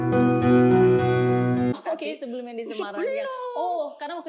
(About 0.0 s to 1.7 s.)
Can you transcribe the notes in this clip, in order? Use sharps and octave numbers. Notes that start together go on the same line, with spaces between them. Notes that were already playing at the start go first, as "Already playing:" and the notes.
Already playing: B2 E4
B3
B2
F#3
B2
B3
B2